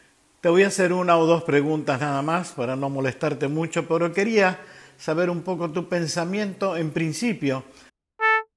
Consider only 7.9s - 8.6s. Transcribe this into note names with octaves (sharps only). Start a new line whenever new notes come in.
A4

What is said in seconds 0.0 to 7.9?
Te voy a hacer una o dos preguntas nada más para no molestarte mucho, pero quería saber un poco tu pensamiento en principio